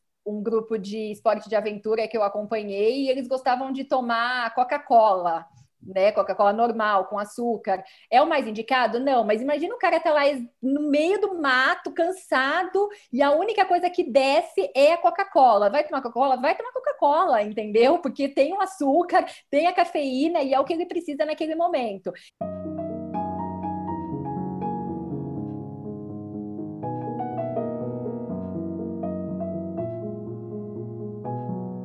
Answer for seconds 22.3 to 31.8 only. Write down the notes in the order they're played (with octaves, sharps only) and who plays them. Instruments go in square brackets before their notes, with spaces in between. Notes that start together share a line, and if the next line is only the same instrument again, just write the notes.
[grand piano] F#2 D#5
D#3
E5
A#3
F#2 G#5
F#2 A#5
D#3 G#5
E2 A#5
C#3
G#5
F#3
A#3 G#5
E2
C#3
G#2
D#3
G#3
G#2
G#2
D#3
B2 G#5
G#5
A#3
F#5
B2
E5
A#3 D#5
B2
A#3
F#2
E3
A#3
F#2 D#5
F#2
E5
E3
A#2 E5
G#3
A#2
G#3
A#2
G#3
B2 G#5
F#3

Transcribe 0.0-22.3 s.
um grupo de esporte de aventura que eu acompanhei e eles gostavam de tomar Coca-Cola né? Coca-Cola normal, com açúcar. É o mais indicado? Não, mas imagina o cara tá lá no meio do mato, cansado, e a única coisa que desce é a Coca-Cola. Vai tomar Coca-Cola? Vai tomar Coca-Cola, entendeu? Porque tem o açúcar, tem a cafeína e é o que ele precisa naquele momento.